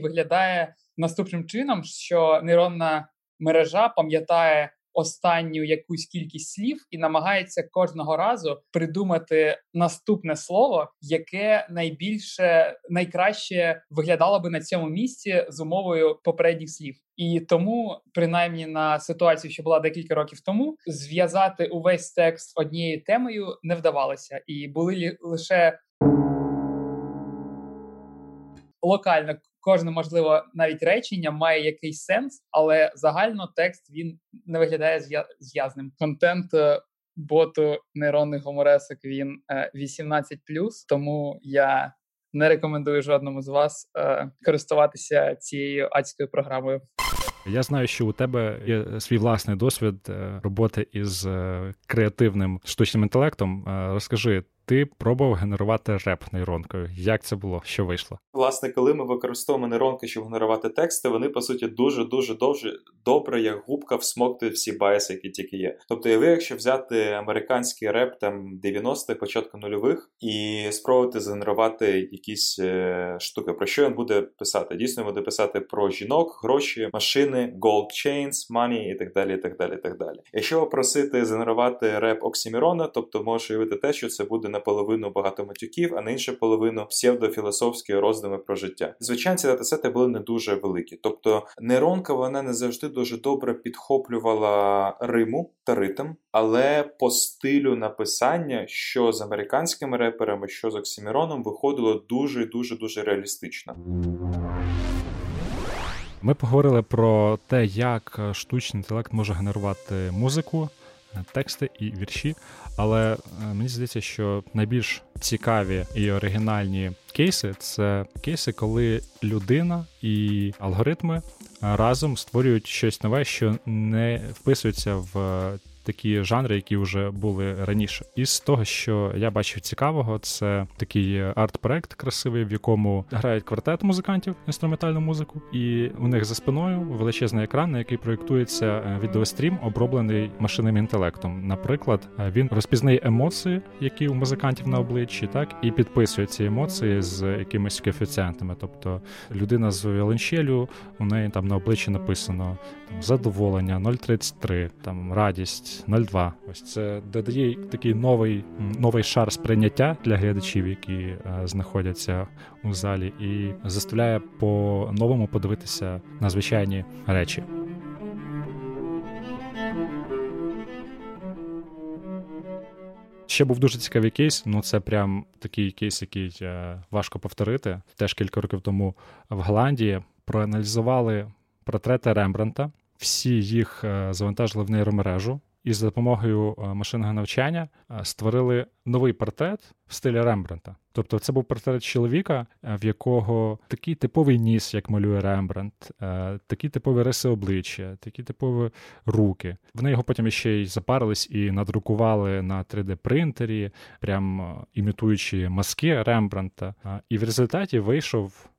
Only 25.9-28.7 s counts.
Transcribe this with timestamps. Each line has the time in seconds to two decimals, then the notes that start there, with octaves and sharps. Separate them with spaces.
26.01 C#2 D3 G#3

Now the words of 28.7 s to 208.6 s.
локально кожне можливо навіть речення має якийсь сенс, але загально текст він не виглядає зв'язним. Контент е, боту нейронних гоморесок він 18+, е, тому я не рекомендую жодному з вас е, користуватися цією адською програмою. Я знаю, що у тебе є свій власний досвід роботи із креативним штучним інтелектом. Розкажи, ти пробував генерувати реп нейронкою. Як це було? Що вийшло? Власне, коли ми використовуємо нейронки, щоб генерувати тексти, вони по суті дуже дуже дуже добре, як губка всмоктують всі байси, які тільки є. Тобто, яви, якщо взяти американський реп там 90-х, початку нульових, і спробувати згенерувати якісь е, штуки, про що він буде писати? Дійсно, буде писати про жінок, гроші, машини, gold chains, money і так далі. і так далі, і так далі. Якщо попросити згенерувати реп Оксімірона, тобто можеш уявити те, що це буде наполовину багато матюків, а на іншу половину псевдофілософські роздуми про життя. Звичайно, ці датасети були не дуже великі. Тобто нейронка вона не завжди дуже добре підхоплювала риму та ритм, але по стилю написання, що з американськими реперами, що з Оксіміроном, виходило дуже дуже дуже реалістично. Ми поговорили про те, як штучний інтелект може генерувати музику тексти і вірші. Але е, мені здається, що найбільш цікаві і оригінальні кейси це кейси, коли людина і алгоритми разом створюють щось нове, що не вписується в такі жанри, які вже були раніше. І з того, що я бачив цікавого, це такий арт-проект красивий, в якому грають квартет музикантів інструментальну музику, і у них за спиною величезний екран, на який проєктується е, відеострім, оброблений машинним інтелектом. Наприклад, е, він розпізнає емоції, які у музикантів на обличчі, так і підписує ці емоції з якимись коефіцієнтами. Тобто людина з віолончелю, у неї там на обличчі написано там задоволення 0,33, там радість. 0,2. Ось це додає такий новий новий шар сприйняття для глядачів, які е, знаходяться у залі, і заставляє по-новому подивитися на звичайні речі. Ще був дуже цікавий кейс. Ну це прям такий кейс, який е, важко повторити. Теж кілька років тому в Голландії проаналізували портрети Рембранта. Всі їх е, завантажили в нейромережу і за допомогою е, машинного навчання е, створили новий портрет в стилі Рембранта. Тобто, це був портрет чоловіка, е, в якого такий типовий ніс, як малює Рембрандт, такі типові риси обличчя, такі типові руки. Вони його потім ще й запарились і надрукували на 3D-принтері, прям імітуючи маски Рембранта. І в результаті вийшов